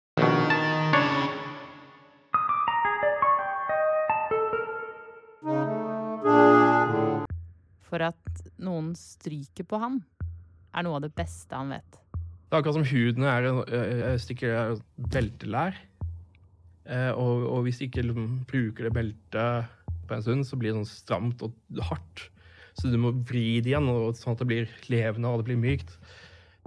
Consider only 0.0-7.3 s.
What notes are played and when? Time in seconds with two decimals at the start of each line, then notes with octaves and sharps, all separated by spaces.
0.18 A#1 B2 D#3
0.50 A5
0.93 C#3 D4 E4 C#5
2.34 D#6
2.49 D6
2.68 A#5
2.85 G#4
3.03 D5
3.22 C#6
3.39 G5
3.69 D#5
4.10 A5
4.31 A4
4.53 A#4
5.44 C#3 D#4
5.63 A3
6.24 A#2 D4 G#4
6.85 A2 D3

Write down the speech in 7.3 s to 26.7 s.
For at noen stryker på han, er noe av det beste han vet. Det er akkurat som huden er en stikker stykke beltelær. Og, og hvis de ikke bruker det beltet på en stund, så blir det sånn stramt og hardt. Så du må vri det igjen, sånn at det blir levende og det blir mykt.